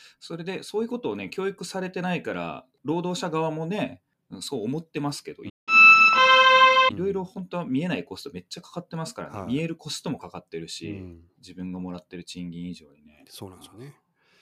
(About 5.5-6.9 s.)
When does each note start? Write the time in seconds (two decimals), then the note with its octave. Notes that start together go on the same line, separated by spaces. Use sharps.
5.70 E6
6.16 C5